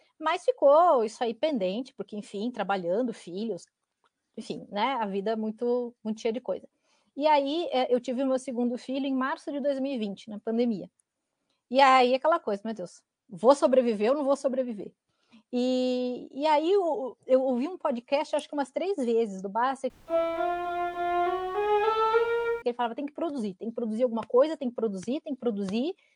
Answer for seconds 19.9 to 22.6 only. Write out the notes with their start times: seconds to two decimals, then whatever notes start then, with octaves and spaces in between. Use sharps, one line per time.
20.09 E4
20.38 F4
20.67 F4
20.96 F4
21.26 F#4
21.54 G#4
21.83 A4
22.13 A#4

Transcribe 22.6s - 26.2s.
que ele falava, tem que produzir, tem que produzir alguma coisa, tem que produzir, tem que produzir.